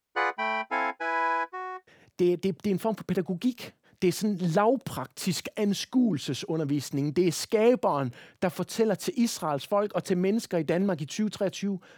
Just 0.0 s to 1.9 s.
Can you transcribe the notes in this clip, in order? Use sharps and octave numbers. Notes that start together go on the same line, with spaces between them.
F4 G#4 B4 D5 F#5 F#6
A3 G5 B5
C4 E4 A4 F5 G#5
E4 B4 G#5
F#4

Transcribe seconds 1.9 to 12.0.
det, det, det er en form for pædagogik. Det er sådan lavpraktisk anskuelsesundervisning. Det er skaberen, der fortæller til Israels folk og til mennesker i Danmark i 2023,